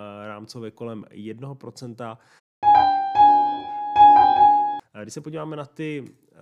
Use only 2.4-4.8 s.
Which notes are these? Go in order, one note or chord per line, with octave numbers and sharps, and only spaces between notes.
G#5
G5
G#5
G#5
G5
G#5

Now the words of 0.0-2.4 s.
rámcově kolem 1%.